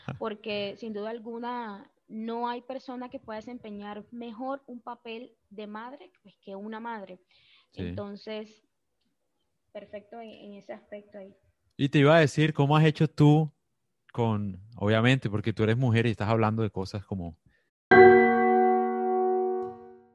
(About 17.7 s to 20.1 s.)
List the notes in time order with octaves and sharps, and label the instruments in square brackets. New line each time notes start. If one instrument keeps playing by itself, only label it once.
[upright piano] A#3 F#4 G6 B6